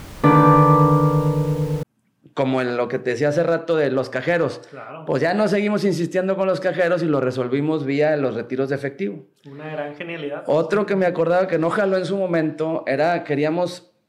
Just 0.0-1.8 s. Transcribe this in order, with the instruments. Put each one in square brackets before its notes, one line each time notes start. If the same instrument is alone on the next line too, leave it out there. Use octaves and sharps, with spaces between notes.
[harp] D3 D#3 D4 B4 D6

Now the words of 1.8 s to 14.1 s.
como en lo que te decía hace rato de los cajeros. Pues ya no seguimos insistiendo con los cajeros y lo resolvimos vía los retiros de efectivo. Una gran genialidad. Otro que me acordaba que no jaló en su momento era, queríamos,